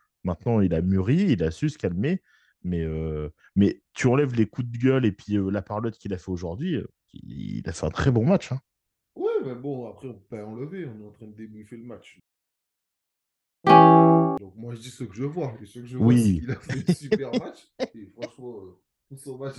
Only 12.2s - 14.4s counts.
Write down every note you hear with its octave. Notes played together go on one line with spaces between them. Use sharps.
E3 C#4 G4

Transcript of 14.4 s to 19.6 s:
Donc, moi, je dis ce que je vois. Et ce que je vois, oui. il a fait un super match. Et franchement, tout son match.